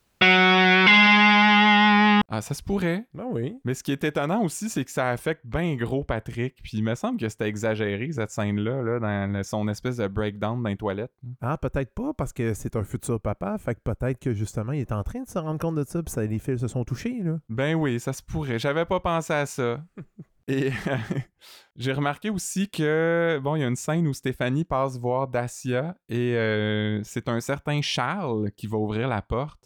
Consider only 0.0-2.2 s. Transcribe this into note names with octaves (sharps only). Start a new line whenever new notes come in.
F#3
G#3